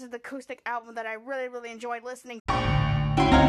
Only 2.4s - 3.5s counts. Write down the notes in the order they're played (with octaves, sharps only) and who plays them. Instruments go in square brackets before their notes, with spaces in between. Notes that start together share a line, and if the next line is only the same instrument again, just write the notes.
[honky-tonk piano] A#1 G5 C#6 [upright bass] B3
[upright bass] A1 D2
[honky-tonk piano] C#4 E4 F#4 [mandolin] G5 C6
[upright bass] D2 [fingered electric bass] C4 [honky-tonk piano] D#4 F#5 [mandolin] C#5 F5 A#5